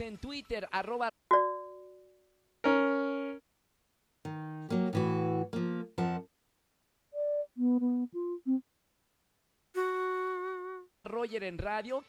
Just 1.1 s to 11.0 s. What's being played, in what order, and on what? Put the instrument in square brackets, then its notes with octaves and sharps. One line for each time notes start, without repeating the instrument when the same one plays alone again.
[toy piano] F#4 D5
[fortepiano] C#4 A#4
[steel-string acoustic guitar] D#3
F#3 A#3 G4
A2 E3 F#4
F3 A#3
F2 F3 A#4 E5 F#5 A5
[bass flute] D5
B3
B3
F4
C4
[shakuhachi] F#4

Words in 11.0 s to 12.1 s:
Roger en radio.